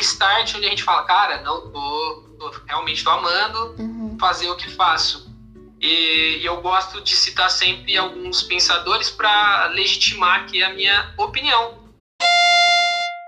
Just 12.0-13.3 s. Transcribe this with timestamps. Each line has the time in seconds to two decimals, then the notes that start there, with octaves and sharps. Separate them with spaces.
12.21 F5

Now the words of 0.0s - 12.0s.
start onde a gente fala, cara, não tô, tô realmente tô amando uhum. fazer o que faço. E, e, eu gosto de citar sempre alguns pensadores para legitimar aqui a minha opinião.